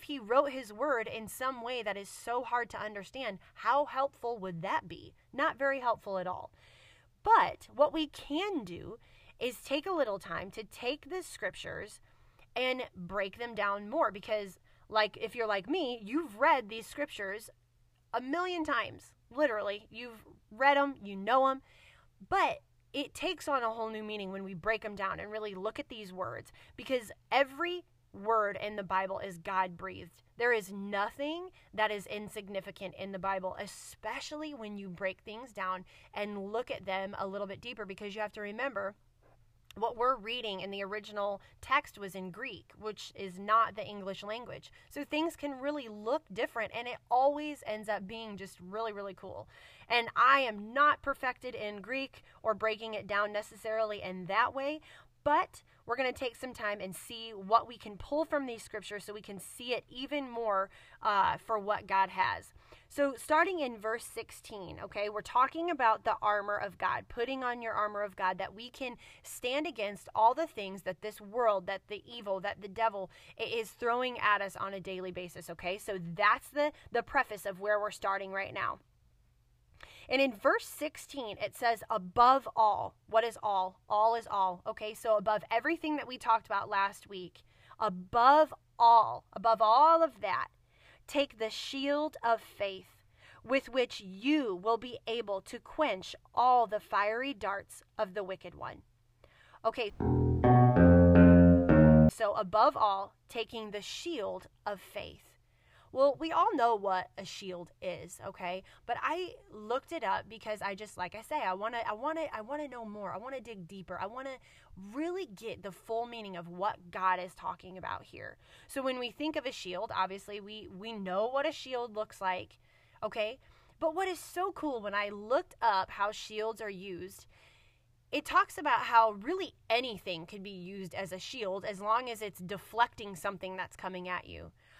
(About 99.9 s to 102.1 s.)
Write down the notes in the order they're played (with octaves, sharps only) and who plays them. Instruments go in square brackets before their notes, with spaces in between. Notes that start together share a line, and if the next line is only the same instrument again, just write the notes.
[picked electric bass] E1
B2
F2
F2
D#2